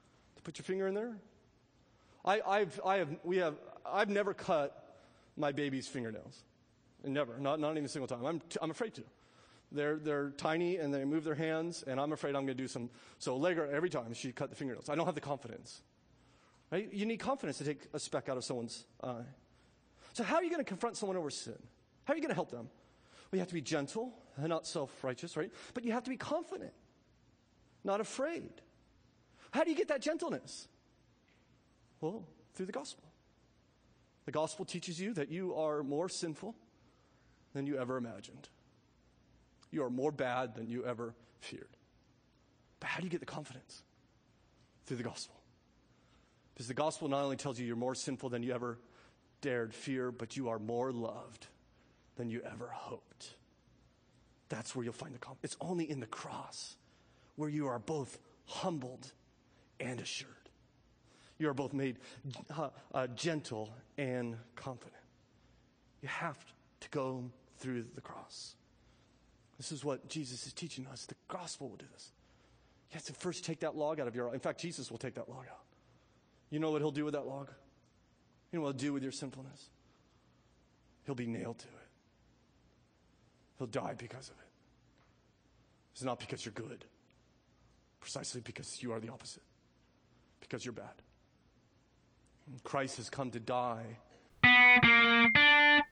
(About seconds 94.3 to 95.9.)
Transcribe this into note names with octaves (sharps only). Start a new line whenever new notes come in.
B3
A#3
D4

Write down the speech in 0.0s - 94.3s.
to put your finger in there. I, I've, I have, we have, I've never cut my baby's fingernails. Never, not, not even a single time. I'm, t- I'm afraid to. They're, they're tiny and they move their hands, and I'm afraid I'm going to do some. So, every time she cut the fingernails, I don't have the confidence. Right? You need confidence to take a speck out of someone's eye. So, how are you going to confront someone over sin? How are you going to help them? Well, you have to be gentle and not self righteous, right? But you have to be confident. not afraid. How do you get that gentleness? Well, through the gospel. The gospel teaches you that you are more sinful than you ever imagined. You are more bad than you ever feared. But how do you get the confidence? Through the gospel. Because the gospel not only tells you you're more sinful than you ever dared fear, but you are more loved than you ever hoped. That's where you'll find the calm. It's only in the cross where you are both humbled and assured. You are both made uh, uh, gentle and confident. You have to go through the cross. This is what Jesus is teaching us. The gospel will do this. You have to first take that log out of your In fact, Jesus will take that log out. You know what he'll do with that log? You know what he'll do with your sinfulness? He'll be nailed to it. He'll die because of it. It's not because you're good, precisely because you are the opposite, because you're bad. And Christ has come to die